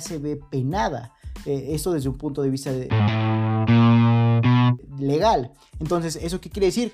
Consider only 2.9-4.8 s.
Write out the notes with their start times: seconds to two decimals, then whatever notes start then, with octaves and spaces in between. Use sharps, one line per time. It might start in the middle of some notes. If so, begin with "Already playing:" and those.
2.91 A2
2.99 G#2
3.08 A2
3.68 A#2
4.44 B2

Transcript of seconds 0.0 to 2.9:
se ve penada. Eh, esto desde un punto de vista